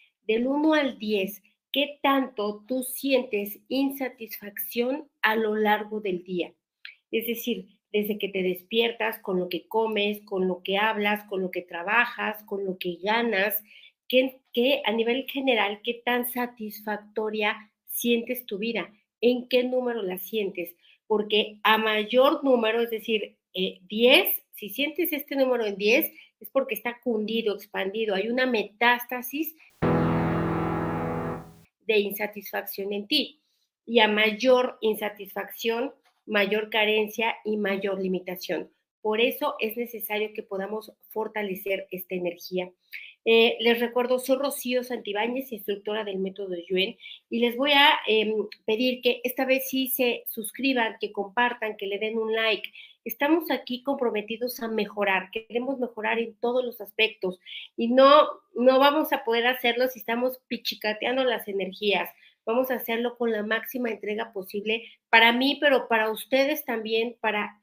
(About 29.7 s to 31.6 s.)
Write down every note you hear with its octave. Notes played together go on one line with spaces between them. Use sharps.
G#1 E2 B2 D#3 E3 G#3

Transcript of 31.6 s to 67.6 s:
de insatisfacción en ti. Y a mayor insatisfacción, mayor carencia y mayor limitación. Por eso es necesario que podamos fortalecer esta energía. Eh, les recuerdo, soy Rocío Santibáñez, instructora del método Yuen, y les voy a em, pedir que esta vez sí se suscriban, que compartan, que le den un like. Estamos aquí comprometidos a mejorar, queremos mejorar en todos los aspectos y no, no vamos a poder hacerlo si estamos pichicateando las energías. Vamos a hacerlo con la máxima entrega posible para mí, pero para ustedes también, para